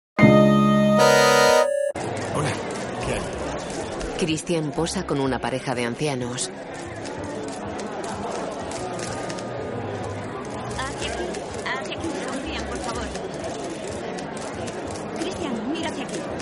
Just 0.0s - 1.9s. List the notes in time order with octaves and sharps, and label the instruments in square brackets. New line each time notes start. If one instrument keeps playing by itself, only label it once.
[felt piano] C#2 D4 C7 [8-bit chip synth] G#3 [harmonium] D#5
[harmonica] B3 A#4 [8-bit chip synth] C#5 D5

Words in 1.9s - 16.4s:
Hola, ¿qué hay? Christian posa con una pareja de ancianos. Hacia aquí. Hacia aquí. Sonrían, por favor. Cristian, mira hacia aquí.